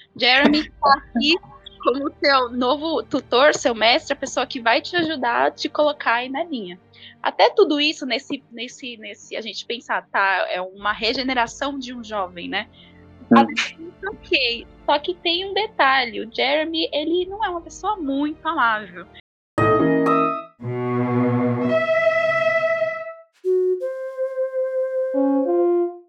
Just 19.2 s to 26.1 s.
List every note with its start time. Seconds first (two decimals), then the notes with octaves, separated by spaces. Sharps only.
19.58 B1 A2 D#5
19.79 E3 A#3 C#4
20.06 E5 D#6
20.62 B2
21.72 E5
23.45 F#4
23.80 C5
25.14 C#4
25.46 F4